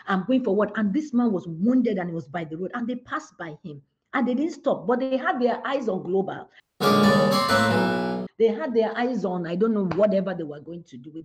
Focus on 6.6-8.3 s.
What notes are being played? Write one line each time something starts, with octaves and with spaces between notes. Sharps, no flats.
A#1 D3 G#3 C#4 F5 D6
D#2 C#3 G3 D5 C#6
C4 C#5 D5 C6
A2 A#3 C4 B4 E5
B1 E3